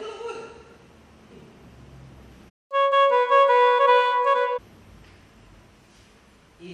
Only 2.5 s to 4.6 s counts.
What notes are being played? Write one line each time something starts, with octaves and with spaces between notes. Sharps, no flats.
C#5
C#5
B4
C#5
B4
C#5
B4
C#5
B4